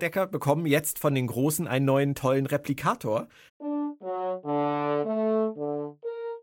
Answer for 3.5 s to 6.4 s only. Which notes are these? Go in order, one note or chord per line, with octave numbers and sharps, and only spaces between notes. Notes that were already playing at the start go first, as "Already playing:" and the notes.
D4
F#3
D3
A3
D3
A#4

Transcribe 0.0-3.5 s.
Decker bekommen jetzt von den Großen einen neuen tollen Replikator,